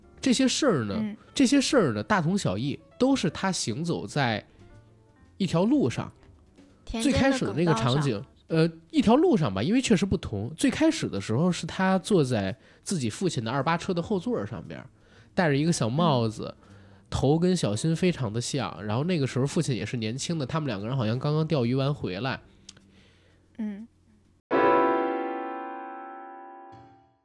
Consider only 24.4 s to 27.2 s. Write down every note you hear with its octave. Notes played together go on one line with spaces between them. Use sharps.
B3 C#4 E4 F4 G4 A4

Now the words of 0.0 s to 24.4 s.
这些事儿呢，这些事儿呢，大同小异，都是他行走在一条路上。最开始的那个场景，呃，一条路上吧，因为确实不同。最开始的时候是他坐在自己父亲的二八车的后座上边，戴着一个小帽子，头跟小新非常的像。然后那个时候父亲也是年轻的，他们两个人好像刚刚钓鱼完回来。嗯。